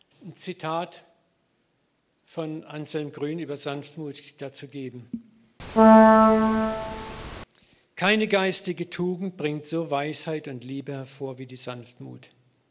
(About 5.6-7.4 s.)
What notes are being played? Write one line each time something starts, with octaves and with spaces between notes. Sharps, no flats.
A3